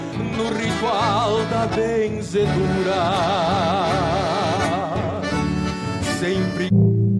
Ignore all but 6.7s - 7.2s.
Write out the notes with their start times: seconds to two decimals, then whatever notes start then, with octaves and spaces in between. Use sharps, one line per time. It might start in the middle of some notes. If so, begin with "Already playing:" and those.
Already playing: A2 E3 G3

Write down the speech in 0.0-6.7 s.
no ritual da benzedura. Sempre